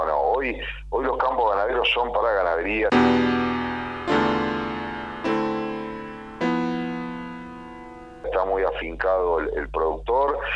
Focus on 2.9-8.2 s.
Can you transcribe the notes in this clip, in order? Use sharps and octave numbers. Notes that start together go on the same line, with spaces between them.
E2 B2 B3 D4 G4
E2 D3 A3 D4 F4
D3 A3 C4 E4
F3 B3 E4